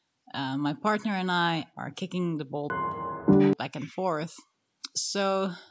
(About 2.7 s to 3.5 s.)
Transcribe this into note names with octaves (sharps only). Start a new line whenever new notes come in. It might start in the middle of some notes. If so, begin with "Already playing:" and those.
Already playing: C6 F#6
D3 G3 D4